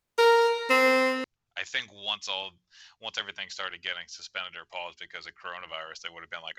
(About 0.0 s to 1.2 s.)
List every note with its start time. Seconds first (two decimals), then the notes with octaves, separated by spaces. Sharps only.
0.18 A#4
0.70 C4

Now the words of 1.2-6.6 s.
I think once all once everything started getting suspended or paused because of coronavirus, they would have been like,